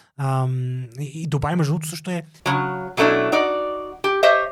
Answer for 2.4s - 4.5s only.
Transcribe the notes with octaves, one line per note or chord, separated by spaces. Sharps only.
C#3 F#3
B2 F#3 A3 C#4 D4 E4
D#4 F#4 D5
G4
G4 C5 C#5 D#5 E5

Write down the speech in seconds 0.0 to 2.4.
А, и Дубай, между другото, също е